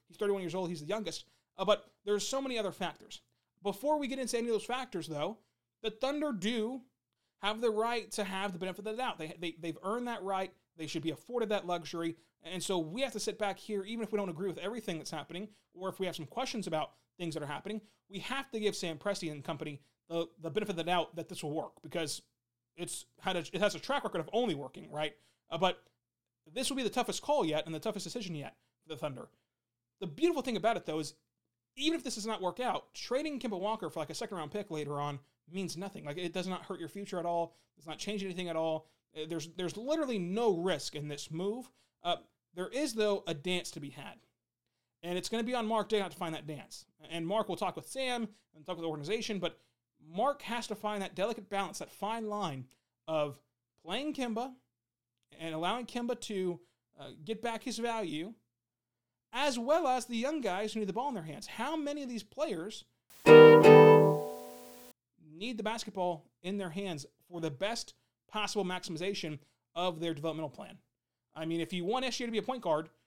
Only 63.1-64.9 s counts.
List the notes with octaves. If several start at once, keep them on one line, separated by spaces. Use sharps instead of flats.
D#3 G3 B3 D#4 A#4
D#3 G3 B3 D#4 A4